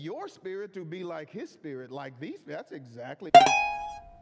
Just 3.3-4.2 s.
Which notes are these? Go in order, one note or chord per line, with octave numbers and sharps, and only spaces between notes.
F5
G5
G#5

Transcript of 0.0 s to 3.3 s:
your spirit to be like his spirit, like these. That's exactly